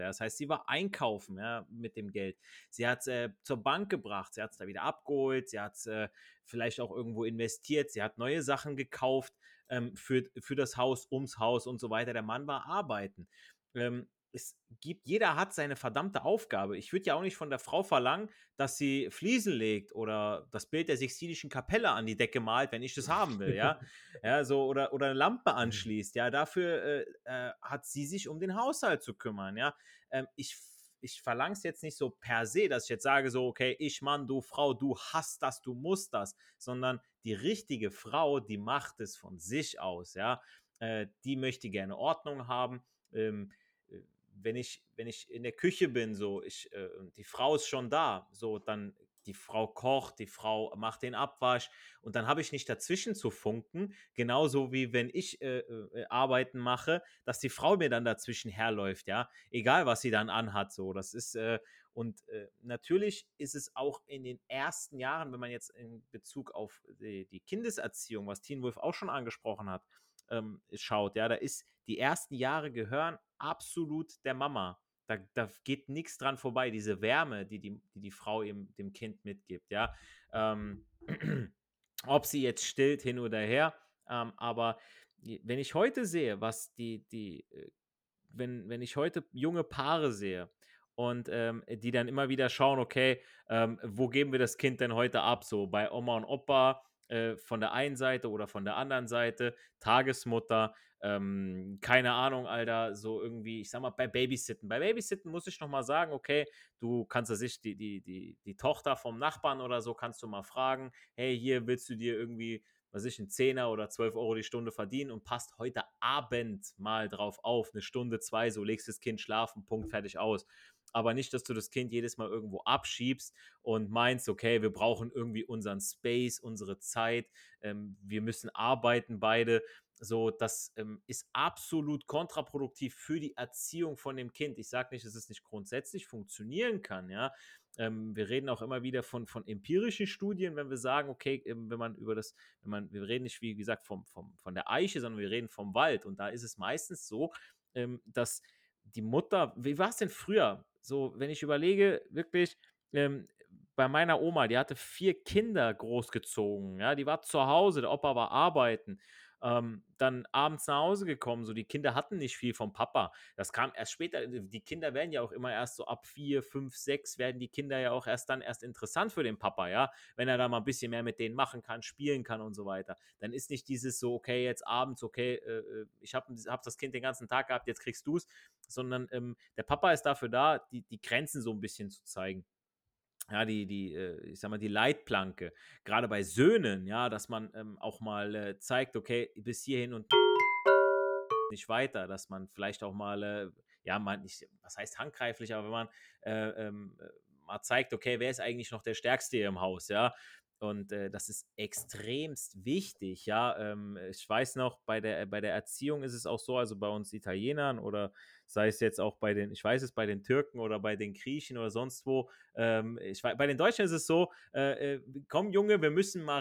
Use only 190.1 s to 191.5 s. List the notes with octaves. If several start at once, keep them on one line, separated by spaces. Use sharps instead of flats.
F#4 G#4 A#5 F6 G7
B5 C7
G4 C#5 D#5 B5 F6 F#6
A4 C#6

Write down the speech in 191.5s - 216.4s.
nicht weiter, dass man vielleicht auch mal, äh, ja, man nicht, was heißt handgreiflich, aber wenn man äh, ähm, mal zeigt, okay, wer ist eigentlich noch der Stärkste hier im Haus, ja, und äh, das ist extremst wichtig, ja. Ähm, ich weiß noch, bei der, bei der Erziehung ist es auch so, also bei uns Italienern oder sei es jetzt auch bei den, ich weiß es, bei den Türken oder bei den Griechen oder sonst wo. Ähm, ich, bei den Deutschen ist es so, äh, äh, komm Junge, wir müssen mal